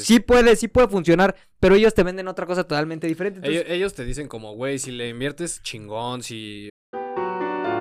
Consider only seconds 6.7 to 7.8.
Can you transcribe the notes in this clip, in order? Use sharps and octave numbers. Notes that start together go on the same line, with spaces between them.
B3 G4
F#3 F#4
D4 F#4
A2 F4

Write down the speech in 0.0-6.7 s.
Sí puede, sí puede funcionar, pero ellos te venden otra cosa totalmente diferente. entonces- Ellos, ellos te dicen como, güey, si le inviertes chingón, si...